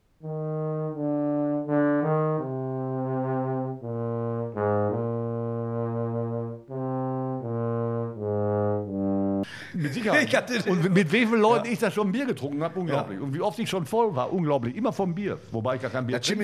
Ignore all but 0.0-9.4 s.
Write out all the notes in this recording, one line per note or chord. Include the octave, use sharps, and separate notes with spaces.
D#3
D3
D3
D#3
C3
A#2
G#2
A#2
C3
A#2
G#2
G2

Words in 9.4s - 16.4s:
Mit Sicherheit. Und mit wie vielen Leuten ich da schon Bier getrunken habe, unglaublich. Und wie oft ich schon voll war, unglaublich. Immer vom Bier, wobei ich gar kein Bier Ja, Jim trinke.